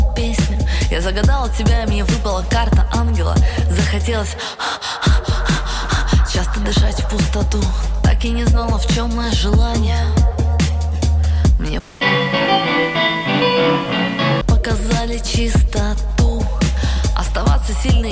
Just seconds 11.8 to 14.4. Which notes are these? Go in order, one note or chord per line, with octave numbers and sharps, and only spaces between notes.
C#3 G3 C#4 B4
E3 A3 C#4 C#5
G4
E3 B3 D4
E3 A3 E4
C#3 G3 B3 D4
B4
D3 F#3 C#4 E4
B2 F#3 A3 C#4
C#3 E3 A3 C#5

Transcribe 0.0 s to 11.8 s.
песню. Я загадала тебя, мне выпала карта ангела. Захотелось Часто дышать в пустоту. Так и не знала, в чем мое желание. Мне